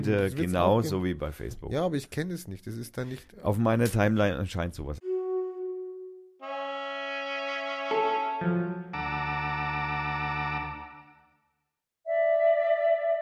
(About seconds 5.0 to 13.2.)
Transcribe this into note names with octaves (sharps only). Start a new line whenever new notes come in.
F#4
C#4 E5
A4
F3 F#3
D2 F#5 A5 A#5 D6 E6
D5 E5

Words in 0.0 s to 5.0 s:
Twitter es auch genauso geben. wie bei Facebook. Ja, aber ich kenne es nicht, das ist da nicht, Auf meiner Timeline erscheint sowas